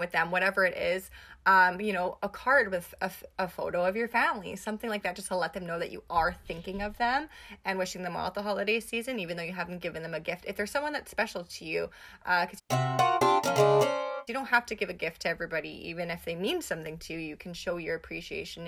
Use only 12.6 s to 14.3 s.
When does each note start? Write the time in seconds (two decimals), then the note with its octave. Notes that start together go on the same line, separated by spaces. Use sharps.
12.70 C3 F#4 E5
12.99 F4 F#4 A#4 F#5
13.21 C4 D4 F4 G4
13.43 F3 C#4 A#4
13.56 C#3 G#3 D4
13.81 C#4 C5 D5